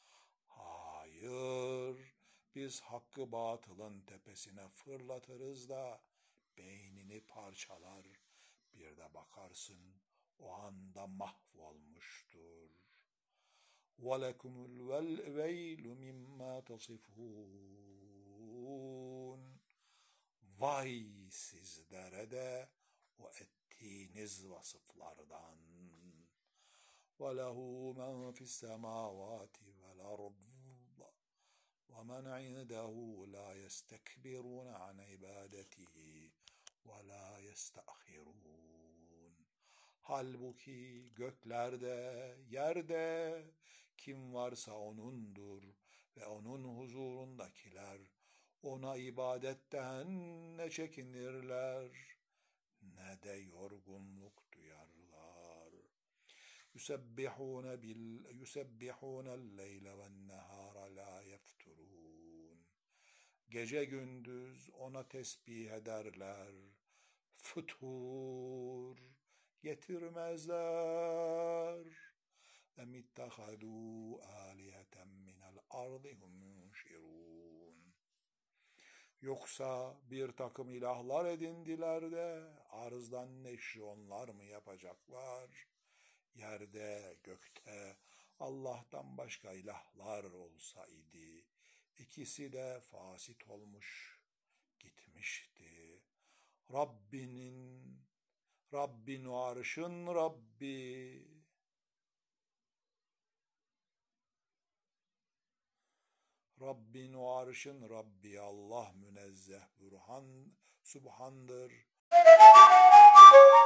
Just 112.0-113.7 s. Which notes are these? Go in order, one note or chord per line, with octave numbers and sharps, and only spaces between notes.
F5
E5
A5
D6
F#5
G#5
D6
C#5
A#5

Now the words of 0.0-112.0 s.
Hayır, biz hakkı batılın tepesine fırlatırız da beynini parçalar. Bir de bakarsın o anda mahvolmuştur. وَلَكُمُ الْوَيْلُ مِمَّا تَصِفُونَ Vay sizlere de o ettiğiniz vasıflardan. وَلَهُ مَنْ فِي السَّمَاوَاتِ وَالْأَرْضِ وَمَنْ عِنْدَهُ لَا يَسْتَكْبِرُونَ عَنْ عِبَادَتِهِ وَلَا يَسْتَأْخِرُونَ Halbuki göklerde, yerde kim varsa O'nundur ve O'nun huzurundakiler ona ibadetten ne çekinirler ne de yorgunluk duyarlar. Yusebbihune bil yusebbihunel leyle ven nehara la yefturun. Gece gündüz ona tesbih ederler. Futur getirmezler. Em ittehadû âliheten minel ardı hum yunşirûn. Yoksa bir takım ilahlar edindiler de arzdan neşri onlar mı yapacaklar? Yerde, gökte Allah'tan başka ilahlar olsaydı, ikisi de fasit olmuş, gitmişti. Rabbinin, Rabbin arşın Rabbi, Rabbin o arşın Rabbi Allah münezzeh bürhan, subhandır.